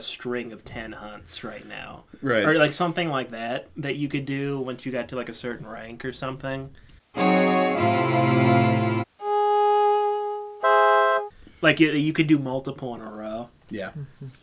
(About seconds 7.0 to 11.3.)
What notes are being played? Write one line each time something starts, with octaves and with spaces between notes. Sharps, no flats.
F#3 C4 D#4 F#4 G#4 C#5
A2 C3 E4 F4 F5
G#4
G#4 C5 E5